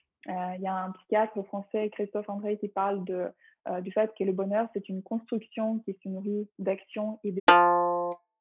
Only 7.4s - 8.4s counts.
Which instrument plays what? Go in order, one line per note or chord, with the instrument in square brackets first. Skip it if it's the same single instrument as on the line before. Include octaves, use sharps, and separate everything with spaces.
[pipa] F3